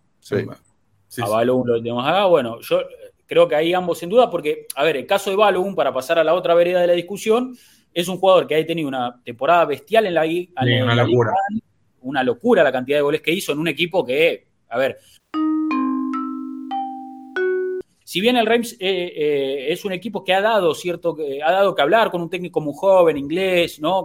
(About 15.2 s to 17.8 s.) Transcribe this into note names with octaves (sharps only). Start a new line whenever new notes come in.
D#4
C4
E6
G5
F#4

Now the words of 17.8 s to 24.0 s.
si bien el Reims eh, eh, es un equipo que ha dado cierto, que ha dado que hablar con un técnico muy joven, inglés, ¿no?